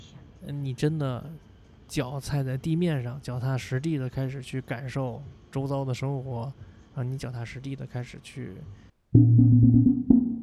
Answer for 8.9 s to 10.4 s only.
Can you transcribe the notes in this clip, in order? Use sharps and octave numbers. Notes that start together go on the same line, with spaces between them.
A#2 C4 D4
B3 C#4
B3
A#3 C4
B3 C#4
B3 C#4
A#3 C4